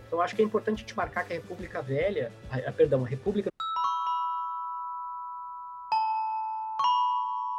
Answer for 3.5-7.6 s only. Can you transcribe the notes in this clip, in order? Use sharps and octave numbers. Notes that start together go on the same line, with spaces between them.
E6
B5
C#6
B5
A5
C#6
B5